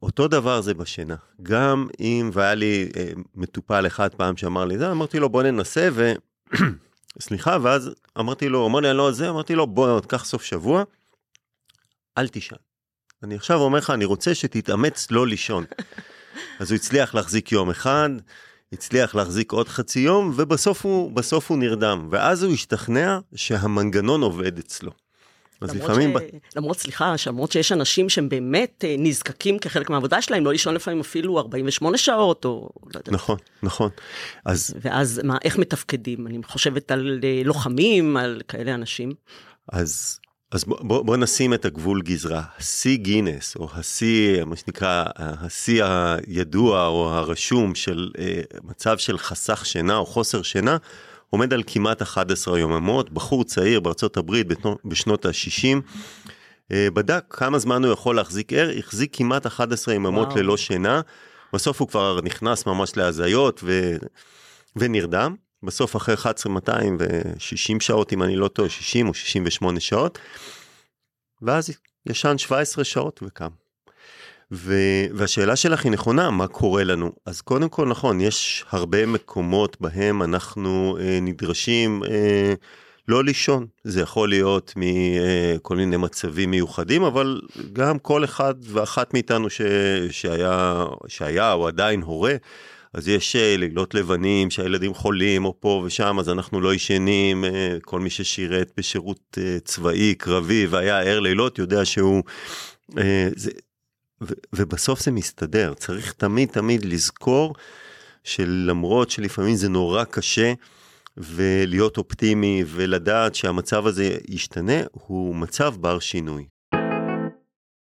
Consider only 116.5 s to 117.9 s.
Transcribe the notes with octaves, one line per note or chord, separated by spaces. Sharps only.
E3 A3 C4 G#4
G#4
F#4